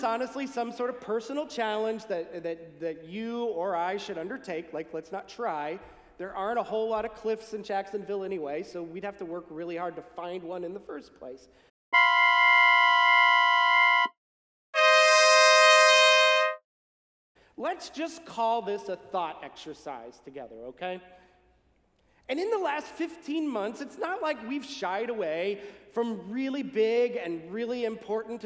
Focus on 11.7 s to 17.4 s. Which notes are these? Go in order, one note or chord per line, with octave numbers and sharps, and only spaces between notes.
F5 B5 C6
C5 D#5